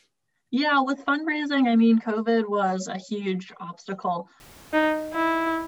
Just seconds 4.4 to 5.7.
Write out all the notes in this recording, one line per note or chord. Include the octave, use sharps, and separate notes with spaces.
D#4
E4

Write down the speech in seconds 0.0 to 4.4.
Yeah, with fundraising, I mean, COVID was a huge obstacle.